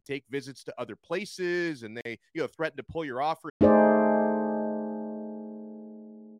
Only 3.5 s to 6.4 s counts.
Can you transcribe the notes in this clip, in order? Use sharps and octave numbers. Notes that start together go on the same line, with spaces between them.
A3 D#4 G#4 C5 D5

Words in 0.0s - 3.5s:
take visits to other places and they, you know, threaten to pull your offer